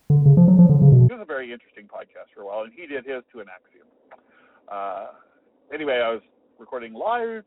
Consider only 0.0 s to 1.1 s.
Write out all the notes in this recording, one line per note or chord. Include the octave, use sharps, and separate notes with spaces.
D3
C#3
F3
F#3
F3
D3
C#3
B2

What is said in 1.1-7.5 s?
was a very interesting podcast for a while, and he did his to an Axim. Uh, anyway, I was recording live